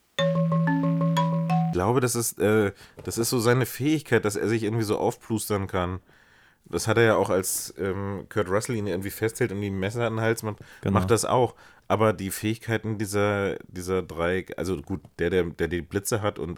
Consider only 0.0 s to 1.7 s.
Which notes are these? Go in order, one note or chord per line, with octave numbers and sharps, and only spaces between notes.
E3 C#5
E3
E3
C#4
E3
E3
E3 B5
E3
E3 F#5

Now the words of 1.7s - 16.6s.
glaube, das ist, äh, das ist so seine Fähigkeit, dass er sich irgendwie so aufplustern kann. Das hat er ja auch, als ähm, Kurt Russell ihn irgendwie festhält und ihm ein Messer an den Hals macht, Genau. macht das auch. Aber die Fähigkeiten dieser, dieser drei, also gut, der, der, der die Blitze hat und